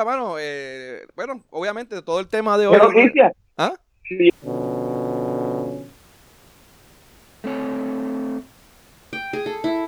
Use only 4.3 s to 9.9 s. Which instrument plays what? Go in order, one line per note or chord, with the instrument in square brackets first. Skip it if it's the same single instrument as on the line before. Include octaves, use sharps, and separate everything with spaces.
[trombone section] B2 D3 F3 C#4
[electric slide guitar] A3 C4 C#5
[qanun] G5
G#4
A4
E4